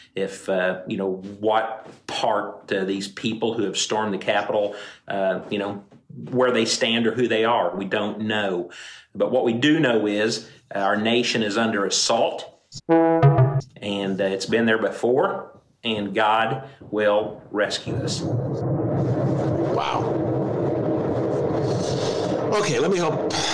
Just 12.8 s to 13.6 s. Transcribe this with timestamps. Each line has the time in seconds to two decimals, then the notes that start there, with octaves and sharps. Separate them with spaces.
12.90 E3
13.23 C#3
13.38 C3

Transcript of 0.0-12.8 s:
if uh, you know what part uh, these people who have stormed the Capitol, uh, you know, where they stand or who they are. We don't know. But what we do know is uh, our nation is under assault,